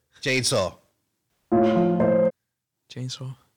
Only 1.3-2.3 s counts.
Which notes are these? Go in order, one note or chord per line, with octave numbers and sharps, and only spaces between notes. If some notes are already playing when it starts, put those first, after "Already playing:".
A2 F4
F3
A2 C5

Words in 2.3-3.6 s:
Chainsaw.